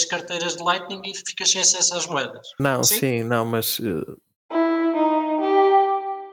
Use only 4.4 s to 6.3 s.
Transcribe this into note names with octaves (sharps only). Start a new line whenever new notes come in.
E4
D#4
G4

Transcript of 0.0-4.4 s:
carteiras de Lightning e ficas sem acesso às moedas. Não, Sim. sim, não, mas eh,